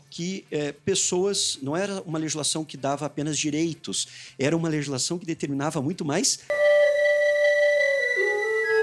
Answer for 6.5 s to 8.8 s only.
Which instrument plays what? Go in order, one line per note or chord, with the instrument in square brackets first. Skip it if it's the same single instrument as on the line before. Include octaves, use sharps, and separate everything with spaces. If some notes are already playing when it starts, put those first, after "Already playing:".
Already playing: [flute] D5 [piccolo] B6
[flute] C#5
D5
C#5
B4
F#4
G#4
A4
[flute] A4 [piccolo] G#6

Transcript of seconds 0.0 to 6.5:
que é, pessoas. Não era uma legislação que dava apenas direitos, era uma legislação que determinava muito mais